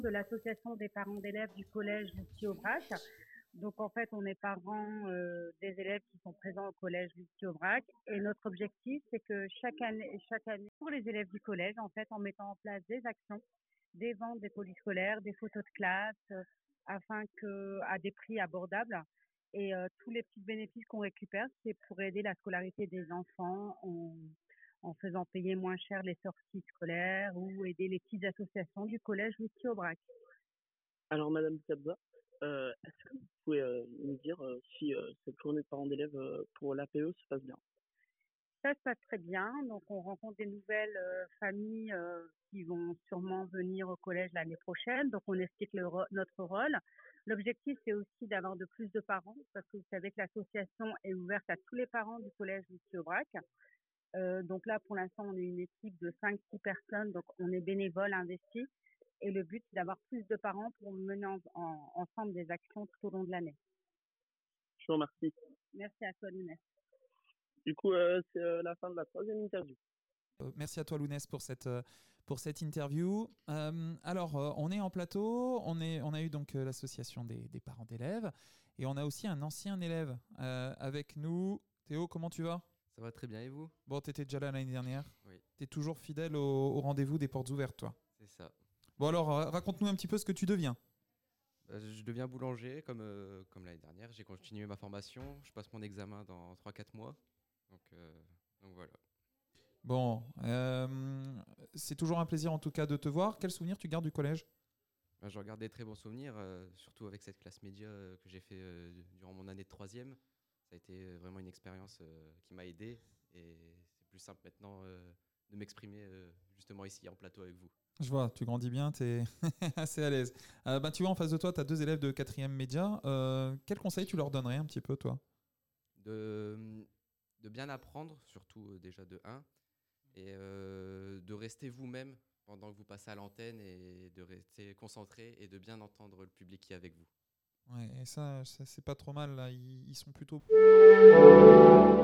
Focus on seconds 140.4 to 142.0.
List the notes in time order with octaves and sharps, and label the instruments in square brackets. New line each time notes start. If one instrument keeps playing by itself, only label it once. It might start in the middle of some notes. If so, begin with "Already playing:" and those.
[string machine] G3 [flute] A4
[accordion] D2 E3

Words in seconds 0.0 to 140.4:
de l'association des parents d'élèves du collège Lucie Aubrac. Donc, en fait, on est parents euh, des élèves qui sont présents au collège Lucie Aubrac. Et notre objectif, c'est que chaque année, chaque année, pour les élèves du collège, en fait, en mettant en place des actions, des ventes des colis scolaires, des photos de classe, euh, afin que, à des prix abordables. Et euh, tous les petits bénéfices qu'on récupère, c'est pour aider la scolarité des enfants en, faisant payer moins cher les sorties scolaires ou aider les petites associations du collège Lucie Aubrac. Alors, Madame Boukabza, euh, est-ce que vous pouvez euh, nous dire si cette journée de parents d'élèves pour l'APE se passe bien? Ça se passe très bien. Donc, on rencontre des nouvelles euh, familles euh, qui vont sûrement venir au collège l'année prochaine. Donc, on explique le notre rôle. L'objectif, c'est aussi d'avoir de plus de parents parce que vous savez que l'association est ouverte à tous les parents du collège Lucie Aubrac. Euh, donc là, pour l'instant, on est une équipe de 5-6 personnes. Donc, on est bénévoles, investis. Et le but, c'est d'avoir plus de parents pour mener en- en- ensemble des actions tout au long de l'année. Je vous remercie. Merci à toi, Lounès. Du coup, euh, c'est euh, la fin de la troisième interview. Euh, Merci à toi Lounès pour cette, pour cette interview. Euh, alors, on est en plateau, on, est, on a eu donc l'association des, des parents d'élèves et on a aussi un ancien élève euh, avec nous. Théo, comment tu vas? Ça va très bien et vous? Bon, tu étais déjà là l'année dernière. Oui. Tu es toujours fidèle au, au rendez-vous des portes ouvertes, toi. C'est ça. Bon, alors, raconte-nous un petit peu ce que tu deviens. Bah, je deviens boulanger comme, euh, comme l'année dernière. J'ai continué ma formation. Je passe mon examen dans 3-4 mois. Donc, euh, donc voilà. Bon, euh, c'est toujours un plaisir en tout cas de te voir. Quel souvenir tu gardes du collège? Bah, je regarde des très bons souvenirs, euh, surtout avec cette classe média que j'ai fait durant mon année de troisième. Ça a été vraiment une expérience qui m'a aidé et c'est plus simple maintenant de m'exprimer justement ici en plateau avec vous. Je vois, tu grandis bien, tu es assez à l'aise. Euh, bah, tu vois, en face de toi, tu as deux élèves de 4 média. Euh, quel conseil tu leur donnerais un petit peu, toi? De, de bien apprendre, surtout euh, déjà de 1, et euh, de rester vous-même pendant que vous passez à l'antenne et de rester concentré et de bien entendre le public qui est avec vous. Ouais, et ça, ça, c'est pas trop mal. Là. Ils, ils sont plutôt